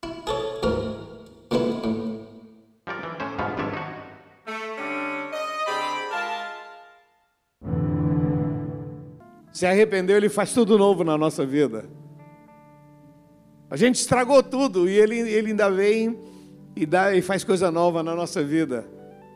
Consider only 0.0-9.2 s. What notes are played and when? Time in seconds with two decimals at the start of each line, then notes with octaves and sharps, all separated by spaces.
0.03 E4
0.27 G#4 A4 C#5
0.63 D2 G#2 E3 A#4
1.51 A#2 D3 G#3 B3 E4
1.84 A2
2.87 F3 G3 A#4 D5
3.03 E3
3.20 A2 C#4 C5
3.38 G1 G#2 B2 F3 B3 F5
3.57 G#1 G2 F3 D4 C#5 E5
3.74 D#4 F#4
4.47 A3
4.78 D3 G3 C#4 D4
5.33 D#5
5.67 D3 C4 G4 G#4 D5 B5
6.11 G#3 F4 A#4 A5
7.63 F1 A2 D3 E3